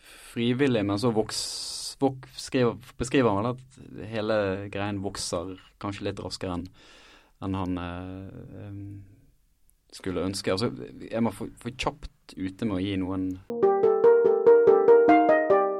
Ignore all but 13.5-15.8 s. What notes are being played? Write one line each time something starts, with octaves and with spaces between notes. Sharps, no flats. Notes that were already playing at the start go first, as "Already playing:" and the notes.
Already playing: A#3
G4
G4 A4
A#4
G4 A4
A#4
G4 A4
A#4
D#4 F5
D#5
G4 D5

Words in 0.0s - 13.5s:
frivillig, men så voks, vok, skriver, beskriver han vel at hele greien vokser kanskje litt raskere enn en han eh, skulle ønske. Altså, er man for, for kjapt ute med å gi noen